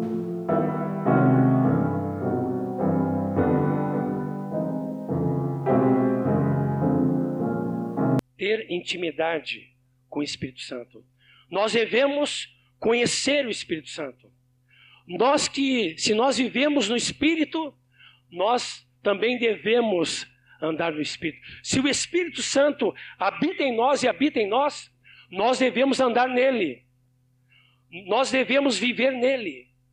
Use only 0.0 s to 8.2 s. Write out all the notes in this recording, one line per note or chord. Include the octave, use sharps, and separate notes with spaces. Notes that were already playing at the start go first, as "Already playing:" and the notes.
Already playing: A2 F3 A3
D#3 G3 B3 E4 G4
C3 D#3 G#3 C#4 F#4
G2 E3 A3 D4
B2 G3 C4 D#4 F#4
G2 E3 G3 C4
F2 D3 G3 B3 D4
D3 G3 B3
E3 G#3 C4 D#4
F2 C#3 E3
B2 G#3 C4 E4 G4
F#2 C#3 E3 G#3
F2 D3 F3 G#3 C4
A#2 F3 G#3 C#4
C3 D#3 G#3 C#4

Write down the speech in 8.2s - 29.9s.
ter intimidade com o Espírito Santo. Nós devemos conhecer o Espírito Santo. Nós que, se nós vivemos no Espírito, nós também devemos andar no Espírito. Se o Espírito Santo habita em nós e habita em nós, nós devemos andar nele. Nós devemos viver nele.